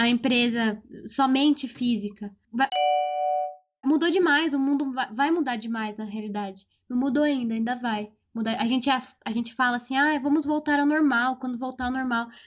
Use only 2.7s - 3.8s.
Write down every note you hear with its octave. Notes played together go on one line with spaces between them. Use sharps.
D5 F#5